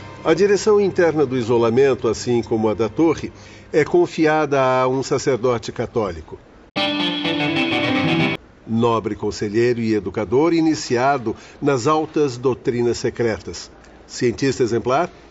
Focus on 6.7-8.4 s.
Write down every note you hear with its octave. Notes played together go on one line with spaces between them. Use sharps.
G3 D4
F3
E3 D4
D3
E4
C3
B2 D4
B2
C4
G2
B2 E3
C3 G3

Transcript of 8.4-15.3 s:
nobre conselheiro e educador iniciado nas altas doutrinas secretas. Cientista exemplar,